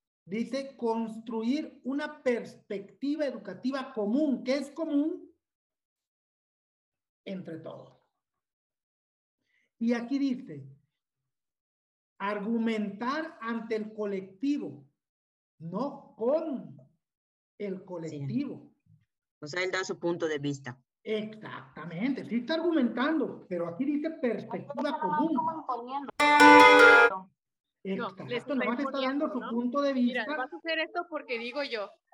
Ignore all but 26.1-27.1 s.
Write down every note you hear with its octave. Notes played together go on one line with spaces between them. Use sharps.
D4
D4 B4
G#4
A#3